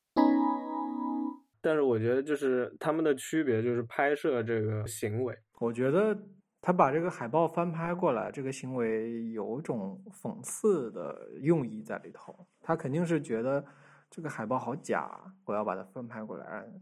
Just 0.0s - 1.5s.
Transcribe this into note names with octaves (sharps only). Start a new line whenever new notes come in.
B3 C#4 D#4 G#5 A#5 B5